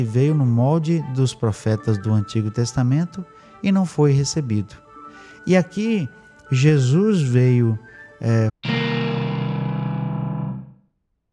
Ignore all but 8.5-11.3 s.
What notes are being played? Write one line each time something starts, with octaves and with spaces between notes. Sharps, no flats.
C2 D#3 F#3 A#3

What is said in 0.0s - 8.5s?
veio no molde dos profetas do Antigo Testamento e não foi recebido. E aqui Jesus veio é,